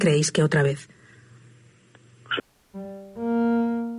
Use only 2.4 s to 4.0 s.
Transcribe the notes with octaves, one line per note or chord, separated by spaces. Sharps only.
G3
A#3